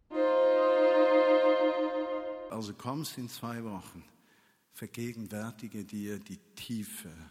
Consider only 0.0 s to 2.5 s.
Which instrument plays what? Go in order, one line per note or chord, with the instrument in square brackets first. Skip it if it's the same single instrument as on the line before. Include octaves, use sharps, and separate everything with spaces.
[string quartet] D#4 F4 C5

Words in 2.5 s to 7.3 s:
also kommst in zwei Wochen, vergegenwärtige dir die Tiefe